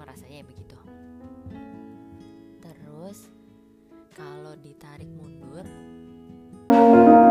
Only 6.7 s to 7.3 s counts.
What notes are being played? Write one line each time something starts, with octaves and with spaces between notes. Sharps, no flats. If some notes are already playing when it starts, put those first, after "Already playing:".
Already playing: A#3 C#4
F4
D#4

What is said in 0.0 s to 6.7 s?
rasanya ya begitu kalau ditarik mundur